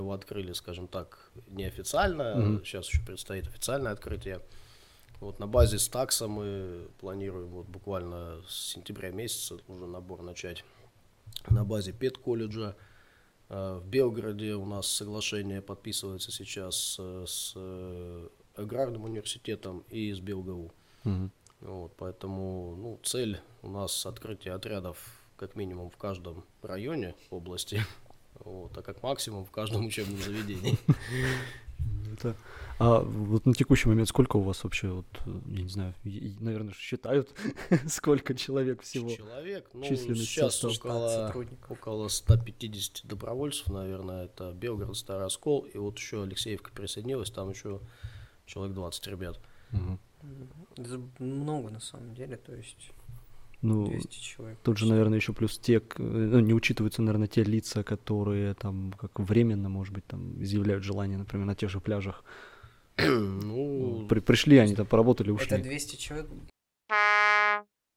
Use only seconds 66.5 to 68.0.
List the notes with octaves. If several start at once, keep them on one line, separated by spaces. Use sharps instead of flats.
G#3